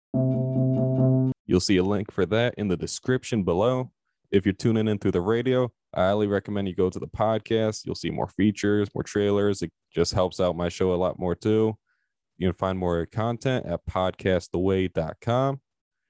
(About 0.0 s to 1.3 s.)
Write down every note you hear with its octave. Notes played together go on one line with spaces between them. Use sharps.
C3
C3
C3
C3
C3